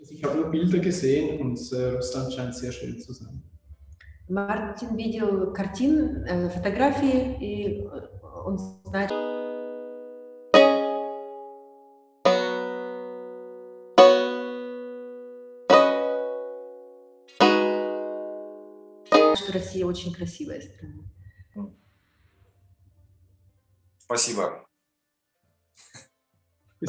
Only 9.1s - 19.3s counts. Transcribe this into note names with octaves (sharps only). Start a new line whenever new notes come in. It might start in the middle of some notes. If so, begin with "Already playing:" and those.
Already playing: B3 D#4 G#4
C#4 G#4 D#5
F#3 B3 F#4
B3 F#4 C#5
C#4 F#4 B4 D#5
G#3 D#4 F#4 B4
D#3 F#3 D#4 G#4 D#5